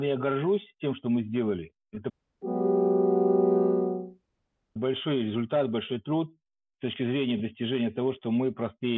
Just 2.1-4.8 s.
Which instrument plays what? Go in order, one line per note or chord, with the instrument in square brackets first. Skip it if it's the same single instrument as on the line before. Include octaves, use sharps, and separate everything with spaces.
[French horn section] F#3 G#3 B3 F#4 G4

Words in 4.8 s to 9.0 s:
большой результат, большой труд точки зрения достижения того, что мы простые